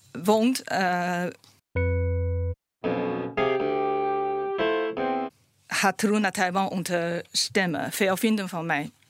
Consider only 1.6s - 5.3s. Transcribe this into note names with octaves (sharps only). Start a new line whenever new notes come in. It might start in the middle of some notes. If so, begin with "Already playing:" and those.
F2 B4 C#7
B1 F2 B2 A#3 C#4
C3 G4 G#4 F5
D2
A3 E4 F4 C5
E2 C4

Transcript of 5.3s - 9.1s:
gaat terug naar Taiwan om te stemmen. Veel vrienden van mij